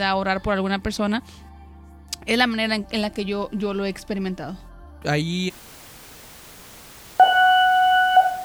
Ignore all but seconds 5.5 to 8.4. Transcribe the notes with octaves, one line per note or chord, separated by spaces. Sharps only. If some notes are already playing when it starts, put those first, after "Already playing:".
F#5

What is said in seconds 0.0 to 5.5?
da a orar por alguna persona. Es la manera en, la que yo, yo lo he experimentado ahí